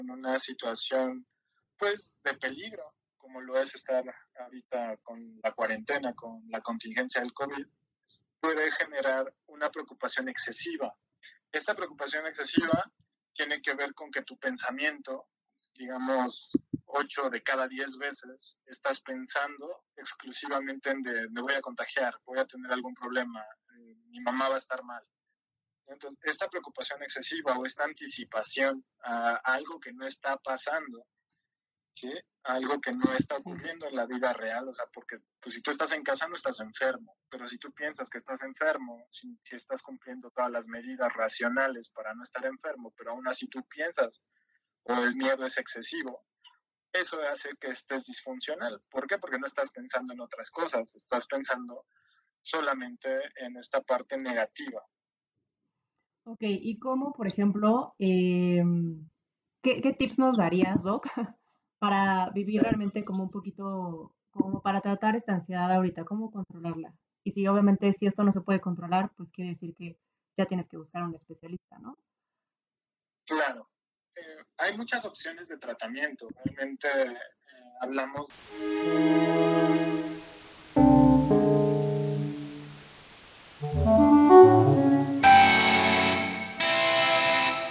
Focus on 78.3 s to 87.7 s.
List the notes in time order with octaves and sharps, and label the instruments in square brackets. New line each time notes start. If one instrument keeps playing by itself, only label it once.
[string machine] D#4 G#4
[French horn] E3
[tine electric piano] C2 D3 C4 D4
D3 G#3
[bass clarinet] D3
E2
A3
D4
D4
F#4
A2
C#3
C#4
C#4
[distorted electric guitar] F#2 E4 [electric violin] A3 C#7 [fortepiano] G5
[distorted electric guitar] C4 E4 [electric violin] E5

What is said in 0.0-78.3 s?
en una situación pues de peligro, como lo es estar ahorita con la cuarentena, con la contingencia del COVID, puede generar una preocupación excesiva. Esta preocupación excesiva tiene que ver con que tu pensamiento digamos, ocho de cada diez veces estás pensando exclusivamente en de me voy a contagiar, voy a tener algún problema, eh, mi mamá va a estar mal. Entonces, esta preocupación excesiva o esta anticipación a, algo que no está pasando, ¿sí? algo que no está ocurriendo en la vida real, o sea, porque pues, si tú estás en casa no estás enfermo, pero si tú piensas que estás enfermo, si, si estás cumpliendo todas las medidas racionales para no estar enfermo, pero aún así tú piensas o el miedo es excesivo, eso hace que estés disfuncional. ¿Por qué? Porque no estás pensando en otras cosas, estás pensando solamente en esta parte negativa. Ok, ¿y cómo, por ejemplo, em, ¿qué, tips nos darías, Doc, para vivir realmente como un poquito, como para tratar esta ansiedad ahorita, cómo controlarla? Y si obviamente si esto no se puede controlar, pues quiere decir que ya tienes que buscar a un especialista, ¿no? Claro, eh, hay muchas opciones de tratamiento. Realmente eh, hablamos